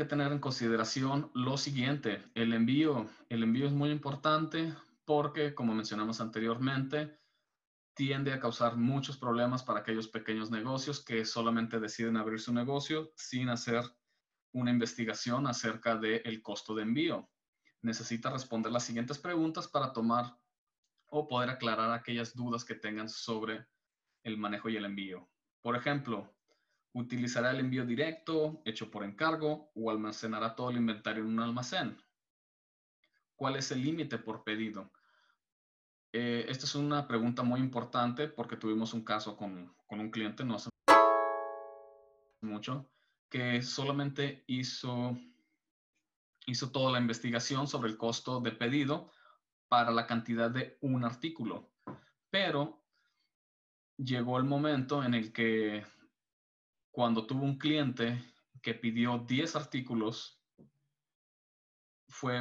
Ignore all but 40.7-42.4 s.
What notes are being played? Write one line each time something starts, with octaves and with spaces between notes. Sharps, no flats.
E4 G#4 A4 C#5